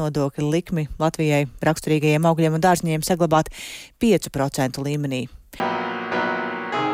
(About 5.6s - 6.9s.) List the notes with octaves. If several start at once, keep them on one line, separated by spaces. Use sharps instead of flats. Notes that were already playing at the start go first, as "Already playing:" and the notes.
Already playing: A#1 A#2 F#3 B3 G4
A#1 A#2 F#3 B3
C3 D#3 G#4